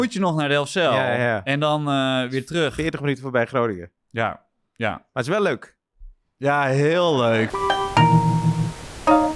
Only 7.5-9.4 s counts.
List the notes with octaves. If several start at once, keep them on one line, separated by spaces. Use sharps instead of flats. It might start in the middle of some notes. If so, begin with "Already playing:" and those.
G4 B5 D6
G5
A#2 D#3 E3 A#4
D#4 C#5 D5 F5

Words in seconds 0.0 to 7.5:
moet je nog naar Delfzijl. Ja, ja, ja. En dan eh, weer terug. 40 minuten voorbij Groningen. Ja, ja. Maar het is wel leuk. Ja, heel leuk.